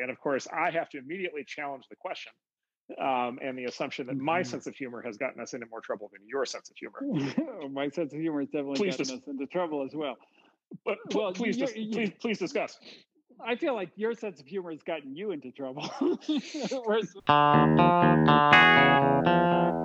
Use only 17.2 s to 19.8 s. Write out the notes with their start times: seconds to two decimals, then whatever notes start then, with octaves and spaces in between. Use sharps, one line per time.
17.29 D3
17.54 D#2
17.79 F3
18.02 D#2
18.28 D3
18.52 E2 F#4 G#4
18.77 C#3
19.02 E2
19.26 F3
19.52 E2